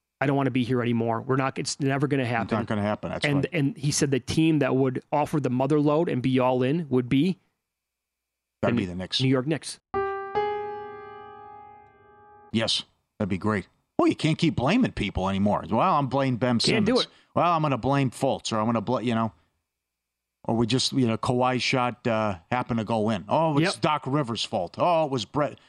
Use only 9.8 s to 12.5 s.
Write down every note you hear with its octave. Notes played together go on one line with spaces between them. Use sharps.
G4
G#4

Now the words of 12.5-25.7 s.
Yes, that'd be great. Well, you can't keep blaming people anymore. Well, I'm blaming Ben Simmons. Can't do it. Well, I'm going to blame Fultz, or I'm going to blame you know, or we just you know Kawhi shot uh, happened to go in. Oh, it's yep. Doc Rivers' fault. Oh, it was Brett.